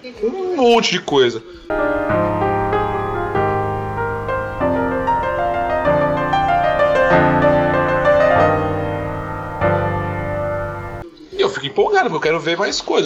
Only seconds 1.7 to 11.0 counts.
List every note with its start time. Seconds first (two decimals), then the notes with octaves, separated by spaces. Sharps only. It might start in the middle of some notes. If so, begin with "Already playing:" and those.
Already playing: D#4 F4 G4 G#4
1.78 D4
2.09 G#2 F3 D#4
2.41 G4
2.73 G#4
2.93 G4
3.14 F4
3.26 F4
3.35 G#2 D#3 G4
3.97 A#4
4.28 C5
4.60 F2 C3 F3 D5
4.75 A#4
4.91 C5
5.07 A#5
5.23 C5
5.38 F5
5.54 F5
5.70 D#5
5.85 F2 D3 F3 D5
6.01 D5
6.17 C5
6.33 G5
6.48 F5
6.64 D#5
6.79 D5
6.95 C5
7.10 F2 D3 F3 D#5
7.42 D5
7.74 C5
7.88 C5
8.05 D5
8.20 D#5
8.30 F5
8.36 G2 D#3 D#5
9.61 G2 D3 F3 D5